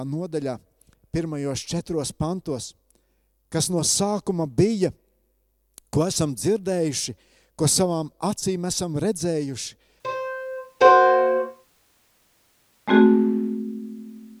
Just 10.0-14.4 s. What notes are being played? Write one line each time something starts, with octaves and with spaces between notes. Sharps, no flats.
C5
A#3 F#4 C5
G#3 A3 C4 F#4 G#4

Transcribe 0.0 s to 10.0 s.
nodaļā, pirmajos četros pantos, kas no sākuma bija, ko esam dzirdējuši, ko savām acīm esam redzējuši,